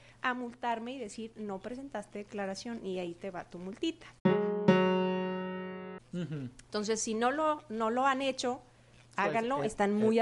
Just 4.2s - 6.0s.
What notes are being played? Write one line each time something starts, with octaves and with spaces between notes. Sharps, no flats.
F#3
G#3
F#3